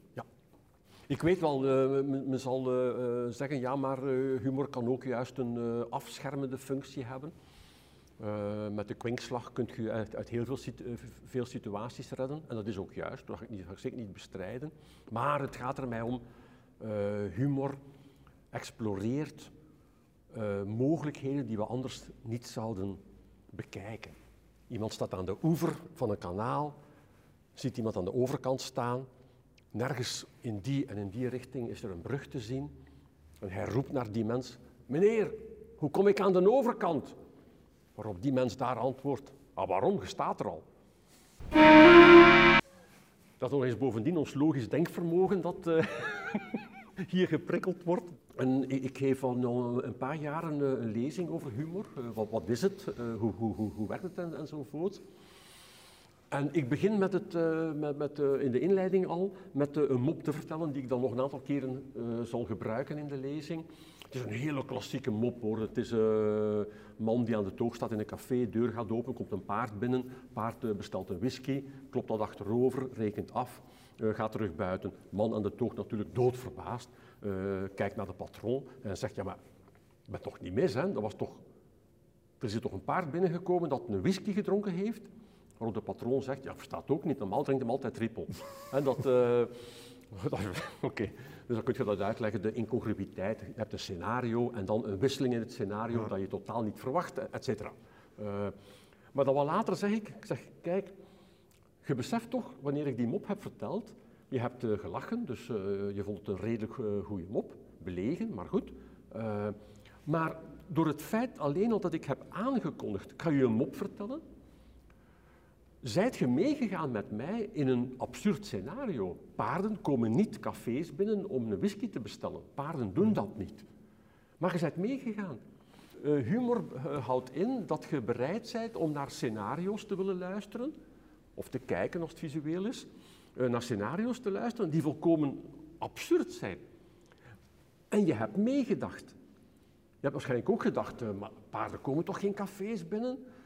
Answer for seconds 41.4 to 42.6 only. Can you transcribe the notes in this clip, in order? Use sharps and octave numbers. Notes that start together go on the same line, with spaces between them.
D#3 F#3 A3 C4 D#4 E4
F4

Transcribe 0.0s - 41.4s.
Ja. Ik weet wel, uh, men zal uh, zeggen, ja, maar humor kan ook juist een afschermende functie hebben. met de kwinkslag kun je uit, uit heel veel, veel, situaties redden. En dat is ook juist, dat ga ik, niet, zeker niet bestrijden. Maar het gaat er mij om, humor exploreert mogelijkheden die we anders niet zouden bekijken. Iemand staat aan de oever van een kanaal, ziet iemand aan de overkant staan Nergens in die en in die richting is er een brug te zien. En hij roept naar die mens: Meneer, hoe kom ik aan de overkant? Waarop die mens daar antwoordt: ah, Waarom? Je staat er al.